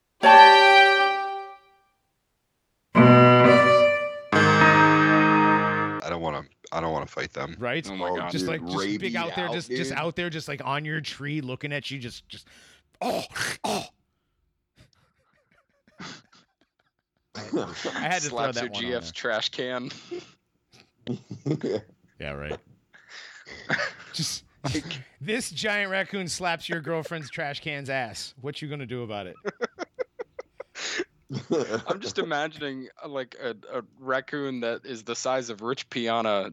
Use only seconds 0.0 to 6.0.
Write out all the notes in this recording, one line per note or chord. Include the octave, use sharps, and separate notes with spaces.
G4 C#5 D5 G5 A5
B2
D5
G#2 D#3
D#4